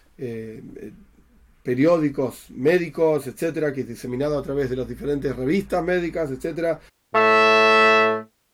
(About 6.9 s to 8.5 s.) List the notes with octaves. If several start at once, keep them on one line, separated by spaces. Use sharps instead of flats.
A2 A3 E5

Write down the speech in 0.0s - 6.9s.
eh, periódicos médicos, etcétera, que es diseminado a través de las diferentes revistas médicas, etcétera.